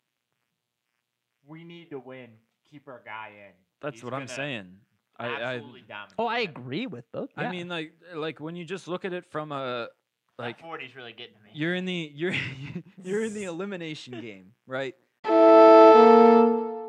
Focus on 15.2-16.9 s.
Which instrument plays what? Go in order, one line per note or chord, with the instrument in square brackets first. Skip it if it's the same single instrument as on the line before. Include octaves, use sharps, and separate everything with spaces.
[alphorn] E4 [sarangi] A4
[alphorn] A#3